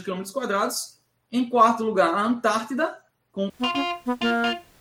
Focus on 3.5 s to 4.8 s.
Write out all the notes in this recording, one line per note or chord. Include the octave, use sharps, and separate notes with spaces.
B3
F4
C#4 F4
B3
A#3 F4
F4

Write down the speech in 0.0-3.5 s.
de quilômetros quadrados. Em quarto lugar, a Antártida, com